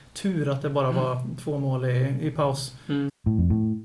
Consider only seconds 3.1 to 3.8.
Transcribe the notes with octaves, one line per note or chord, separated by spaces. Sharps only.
A2
F2
A2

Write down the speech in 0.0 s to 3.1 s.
tur att det bara var två mål i, i paus. Mm.